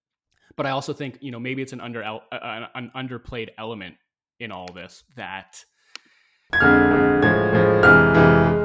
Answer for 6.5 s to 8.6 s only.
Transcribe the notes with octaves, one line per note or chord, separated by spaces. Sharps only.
G#6
F2 D3 G#3 F6
F2 D3 G#3
A2 F3 G#3 G#6
A2 F3 G#3
F2 C3 E3 G#3 F6
F2 C3 E3 G#3
G#3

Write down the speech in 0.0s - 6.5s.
But I also think you know maybe it's an under uh, an underplayed element in all this that